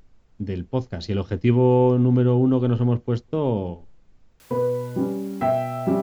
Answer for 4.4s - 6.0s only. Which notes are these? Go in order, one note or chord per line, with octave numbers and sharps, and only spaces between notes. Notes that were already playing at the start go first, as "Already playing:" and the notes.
B2 B4
G3 C#4
B2 E5 G5
G3 C#4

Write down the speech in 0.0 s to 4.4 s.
del podcast. Y el objetivo número uno que nos hemos puesto